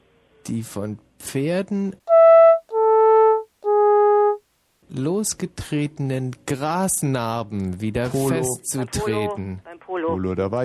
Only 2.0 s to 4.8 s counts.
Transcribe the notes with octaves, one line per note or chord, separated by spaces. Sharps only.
E5
A4
G#4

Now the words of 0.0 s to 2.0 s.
die von Pferden